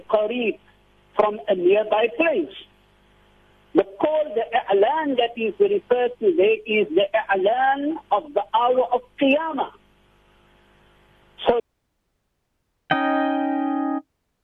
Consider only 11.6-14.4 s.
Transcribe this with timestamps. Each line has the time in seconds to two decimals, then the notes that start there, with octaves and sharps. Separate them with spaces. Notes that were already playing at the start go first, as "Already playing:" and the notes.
12.91 C#4 D#4 D#5 G5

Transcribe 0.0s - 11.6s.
قريب from a nearby place. The call, the i'lan that is referred to there is the i'lan of the hour of Qiyamah. So